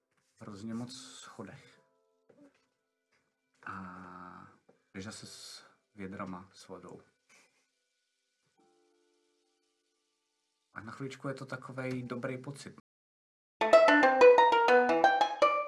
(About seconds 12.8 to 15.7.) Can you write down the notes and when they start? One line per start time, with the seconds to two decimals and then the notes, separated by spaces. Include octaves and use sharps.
13.61 A3
13.73 E5
13.88 D4
14.03 C4
14.21 B4
14.38 A#5
14.52 A#4
14.68 B3
14.89 E3
15.04 G5
15.21 G#5
15.42 D5